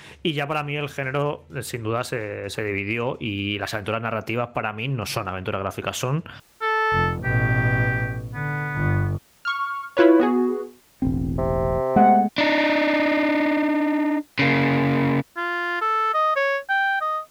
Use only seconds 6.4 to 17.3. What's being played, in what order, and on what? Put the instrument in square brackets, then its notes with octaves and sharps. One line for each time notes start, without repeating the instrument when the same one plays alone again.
[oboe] A4
[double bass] F1
[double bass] A1 B2 [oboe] G4
[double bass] D3 [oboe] B3
[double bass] G1
[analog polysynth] C#6 F6
E4 F4 B4 C#5
B3 F#4 G#4
[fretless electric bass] E1 A1 C4
[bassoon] C3
[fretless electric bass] G#3 A3 B3 [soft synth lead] F#5
[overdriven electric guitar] D4 D#4
C#3 A#3
[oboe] F4
A4
D#5
C#5
G5
D#5